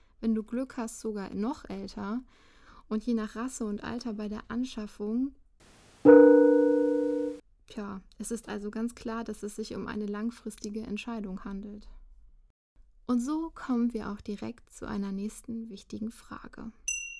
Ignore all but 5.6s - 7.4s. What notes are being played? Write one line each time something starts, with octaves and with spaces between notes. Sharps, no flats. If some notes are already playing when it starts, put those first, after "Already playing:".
D4 A#4 B4 A#5 F#6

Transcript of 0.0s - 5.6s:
wenn du Glück hast, sogar noch älter. Und je nach Rasse und Alter bei der Anschaffung,